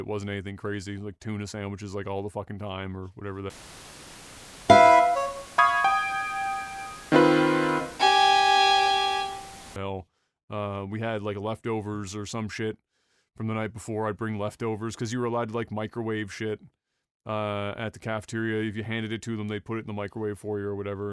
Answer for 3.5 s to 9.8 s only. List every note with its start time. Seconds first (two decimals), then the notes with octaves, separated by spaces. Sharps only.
4.70 E4 B4 E5 F5
5.16 C#5
5.58 F5 B5 C#6 D#6 G#6
5.84 G5
7.12 D#3 C4 F4 B4
8.00 G4 G#5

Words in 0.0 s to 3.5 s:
It wasn't anything crazy, like tuna sandwiches, like all the fucking time or whatever the